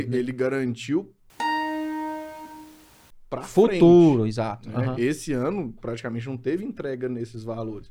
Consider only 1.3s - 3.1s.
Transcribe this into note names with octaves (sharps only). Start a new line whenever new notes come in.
D#4 A#5